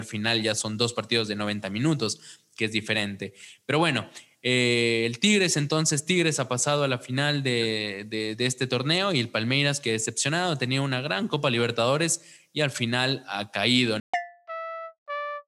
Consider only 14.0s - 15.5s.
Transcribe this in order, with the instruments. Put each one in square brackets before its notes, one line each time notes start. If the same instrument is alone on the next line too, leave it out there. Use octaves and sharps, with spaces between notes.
[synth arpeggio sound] F5 A6 B6
[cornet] E5
D5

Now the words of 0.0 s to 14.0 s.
final, ya son dos partidos de 90 minutos, que es diferente. Pero bueno, eh, el Tigres, entonces Tigres ha pasado a la final de, de, de, este torneo y el Palmeiras, que decepcionado, tenía una gran Copa Libertadores y al final ha caído,